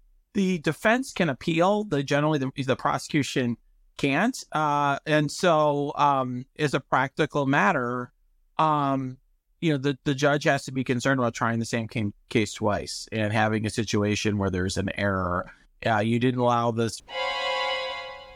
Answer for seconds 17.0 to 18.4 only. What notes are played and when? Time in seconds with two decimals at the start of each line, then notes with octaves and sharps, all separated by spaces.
17.11 C5 C#5 F5 F#5 G#5 B5